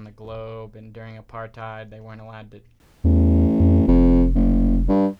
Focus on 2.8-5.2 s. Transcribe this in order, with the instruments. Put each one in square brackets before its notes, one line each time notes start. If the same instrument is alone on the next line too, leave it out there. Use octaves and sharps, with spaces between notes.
[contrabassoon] A1 [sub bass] E2
[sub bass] F2
[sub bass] F1 [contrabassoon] F2
[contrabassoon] F#1
G2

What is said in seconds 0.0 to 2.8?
the globe. And during apartheid, they weren't allowed to